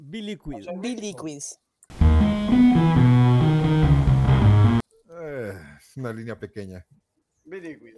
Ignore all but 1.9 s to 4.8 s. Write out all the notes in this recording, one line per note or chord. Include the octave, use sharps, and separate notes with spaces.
D#2
G#3
B3
E3
B2
D#3
D#3
C#2
C2
C2
G#2
A#2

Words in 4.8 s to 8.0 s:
Eh, es una línea pequeña. Biliquid.